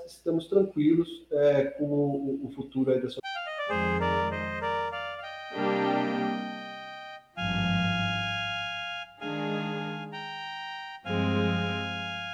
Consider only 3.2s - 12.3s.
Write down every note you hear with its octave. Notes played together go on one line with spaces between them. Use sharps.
G5
F5
D#5
D5
F2 D#3 G#3 G#4 C5
A#4 D5
C5 D#5
A#4 D5
D5 F5
F5
D#5 G5
C3 G3 A#3 D4 G4
G#1 G2 F3 F5 G#5
D#3 G#3 D4 G#4 F5 G#5
G5 A#5
G2 F3 G#3 C4 F5 G#5